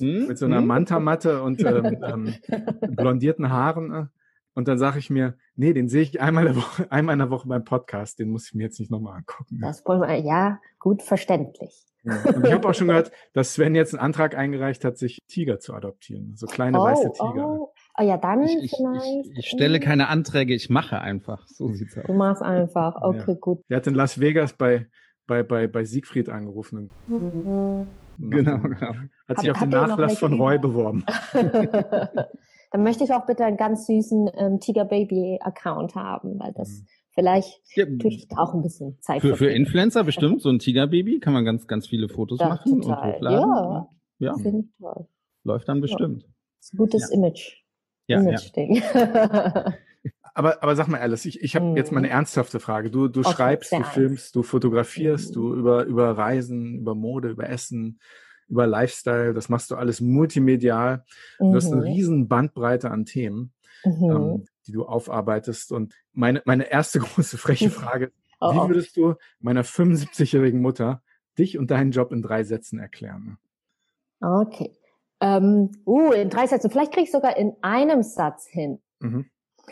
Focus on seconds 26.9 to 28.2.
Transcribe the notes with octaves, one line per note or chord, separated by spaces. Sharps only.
A#3
F3
E3
G3